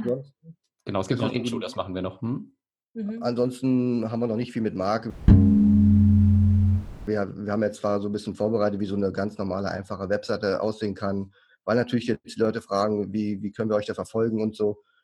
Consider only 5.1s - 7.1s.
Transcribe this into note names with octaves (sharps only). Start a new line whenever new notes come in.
F#2 G#3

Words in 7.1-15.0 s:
Wir, wir haben jetzt zwar so ein bisschen vorbereitet, wie so eine ganz normale, einfache Webseite aussehen kann, weil natürlich jetzt die Leute fragen, wie, wie können wir euch da verfolgen und so.